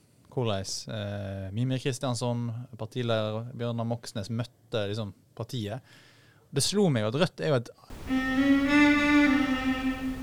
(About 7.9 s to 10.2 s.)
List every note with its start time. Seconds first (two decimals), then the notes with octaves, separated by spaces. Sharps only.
8.08 C4
8.37 C#4
8.67 D4
8.97 D4
9.26 C4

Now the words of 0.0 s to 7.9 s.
hvordan eh, Mimir Kristiansson, partileder Bjørnar Moxnes, møtte liksom, partiet. Det slo meg jo at Rødt er jo et